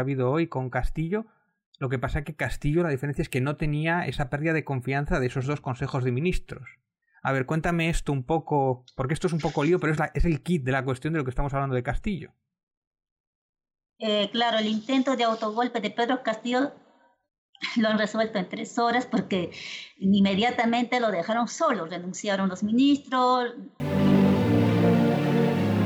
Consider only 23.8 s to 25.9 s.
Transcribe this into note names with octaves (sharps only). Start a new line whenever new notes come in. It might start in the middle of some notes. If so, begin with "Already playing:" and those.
Already playing: F#2 D3 G3 B3 D4
G#5
A2 F3 A#3 D4 A#5
G5
D3 F#3 A#3 D4 G5
F#5
G#2 F3 G#3 C4 C#5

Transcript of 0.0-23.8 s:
habido hoy con Castillo. Lo que pasa es que Castillo, la diferencia es que no tenía esa pérdida de confianza de esos dos consejos de ministros. A ver, cuéntame esto un poco, porque esto es un poco lío, pero es, el kit de la cuestión de lo que estamos hablando de Castillo. Eh, claro, el intento de autogolpe de Pedro Castillo lo han resuelto en tres horas porque inmediatamente lo dejaron solo, renunciaron los ministros,